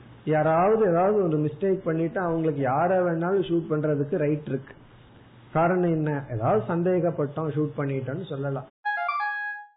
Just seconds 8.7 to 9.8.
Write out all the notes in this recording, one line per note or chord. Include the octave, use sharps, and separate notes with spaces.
G#5
F5
D6
G#5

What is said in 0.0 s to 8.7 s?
யாராவது ஏதாவது ஒரு மிஸ்டேக் பண்ணிட்டு அவங்களுக்கு யார வேணாலும் ஷூட் பண்றதுக்கு ரைட் இருக்கு. காரணம் என்ன? ஏதாவது சந்தேகப்பட்டோம் ஷூட் பண்ணிட்டோம்னு சொல்லலாம்.